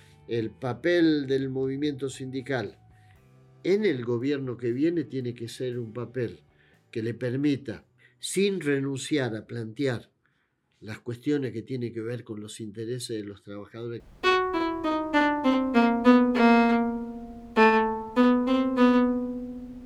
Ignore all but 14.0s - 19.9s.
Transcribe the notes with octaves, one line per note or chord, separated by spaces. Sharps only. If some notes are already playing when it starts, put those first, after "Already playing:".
F#4
E4
D#4
D4
C4
A#3
B3
A#3
A3
B3
C4
B3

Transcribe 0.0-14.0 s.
el papel del movimiento sindical en el gobierno que viene tiene que ser un papel que le permita, sin renunciar a plantear las cuestiones que tienen que ver con los intereses de los trabajadores